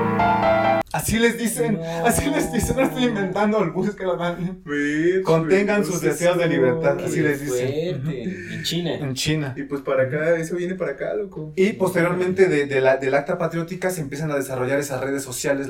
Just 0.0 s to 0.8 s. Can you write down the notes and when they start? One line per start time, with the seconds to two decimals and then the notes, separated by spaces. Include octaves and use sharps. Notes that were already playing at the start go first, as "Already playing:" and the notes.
Already playing: A2 E3 G3 A4 A#4
0.19 F5 A5
0.42 E5 G5
0.64 E5 G5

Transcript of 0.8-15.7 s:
Así les dicen, No. así les dicen, no estoy inventando, búsquelo, man. Güey, Contengan güey, sus pues deseos de libertad, Qué así les dicen. fuerte. En China. En China. Y pues para acá, eso viene para acá, loco. Y posteriormente de, de la, del acta patriótica se empiezan a desarrollar esas redes sociales,